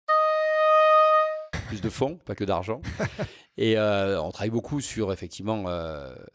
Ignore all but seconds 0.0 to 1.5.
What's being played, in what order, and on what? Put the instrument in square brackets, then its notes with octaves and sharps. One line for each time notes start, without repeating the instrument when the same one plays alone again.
[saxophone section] D#5